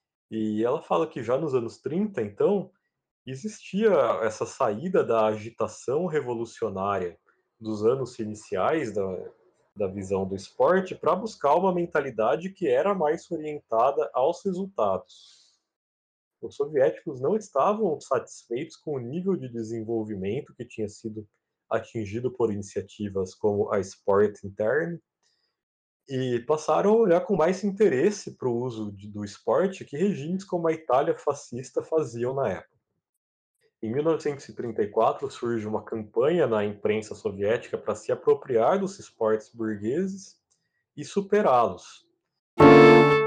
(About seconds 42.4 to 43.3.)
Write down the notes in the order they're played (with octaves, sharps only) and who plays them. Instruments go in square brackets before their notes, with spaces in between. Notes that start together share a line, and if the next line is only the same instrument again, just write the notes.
[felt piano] D3 C#4 [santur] A3 [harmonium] A#3 F4 [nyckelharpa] A4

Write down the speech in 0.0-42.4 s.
e ela fala que já nos anos 30, então, existia essa saída da agitação revolucionária dos anos iniciais da, da visão do esporte para buscar uma mentalidade que era mais orientada aos resultados. Os soviéticos não estavam satisfeitos com o nível de desenvolvimento que tinha sido atingido por iniciativas como a Sport Interne e passaram a olhar com mais interesse para o uso de, do esporte que regimes como a Itália fascista faziam na época. Em 1934 surge uma campanha na imprensa soviética para se apropriar dos esportes burgueses e superá-los.